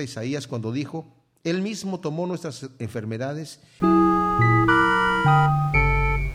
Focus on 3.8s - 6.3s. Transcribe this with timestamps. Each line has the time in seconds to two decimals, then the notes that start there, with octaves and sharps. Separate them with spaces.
3.82 F#3 E4 G#4
4.39 A#2 B6
4.68 A#4 B5 D6 F#6
5.24 D3 G5 D#6
5.74 G1 C#3 A4 C#7 D7